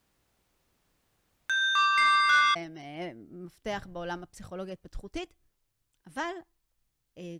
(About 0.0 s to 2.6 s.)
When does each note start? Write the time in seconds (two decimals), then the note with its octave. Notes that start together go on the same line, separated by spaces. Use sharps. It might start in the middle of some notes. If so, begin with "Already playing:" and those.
1.50 G6
1.75 D6
1.98 C7
2.29 F#6